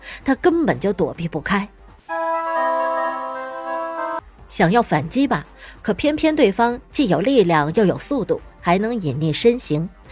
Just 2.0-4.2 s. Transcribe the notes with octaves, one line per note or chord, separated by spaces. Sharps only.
E4 G#5
E5
C#5
C4 D#5
C#5
D#5
C4 C#5
C5
E4
C#5
D#4 C5